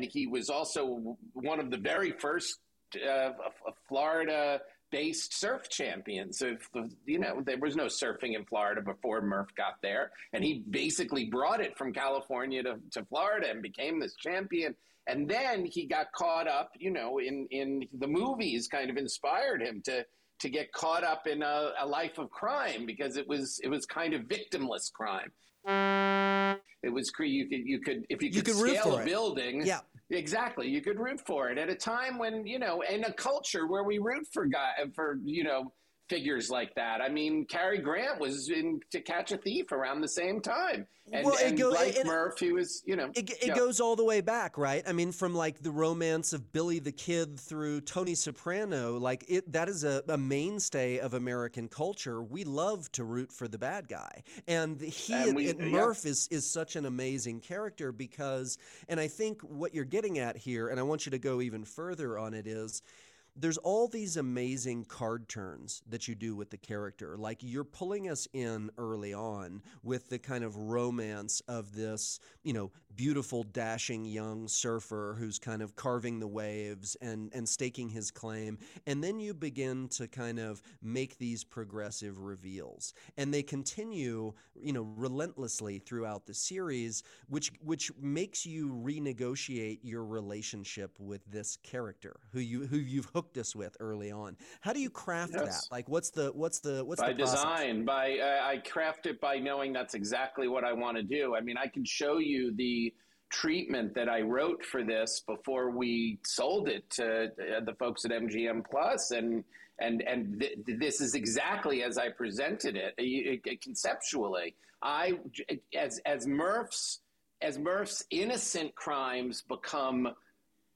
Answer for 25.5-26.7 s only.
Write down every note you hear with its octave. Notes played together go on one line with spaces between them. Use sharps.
G3